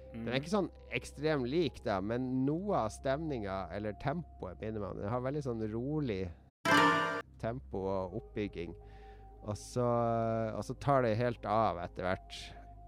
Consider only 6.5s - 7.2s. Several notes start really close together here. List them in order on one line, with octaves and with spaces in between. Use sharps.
E4 C5 D4 D5 A#4